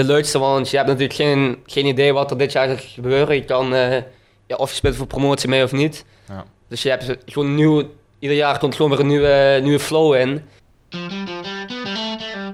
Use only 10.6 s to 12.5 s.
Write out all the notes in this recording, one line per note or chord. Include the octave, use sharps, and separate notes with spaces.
F3
G3
F3
G3
B3
G3
A3
A3
G3